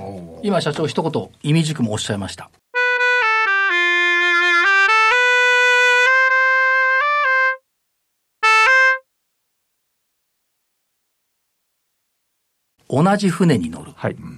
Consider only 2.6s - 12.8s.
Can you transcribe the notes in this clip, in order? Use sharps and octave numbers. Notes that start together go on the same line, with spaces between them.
B4
B4
A4
G4
F4
G4
A4
B4
C5
C5
D5
C5
A4
C5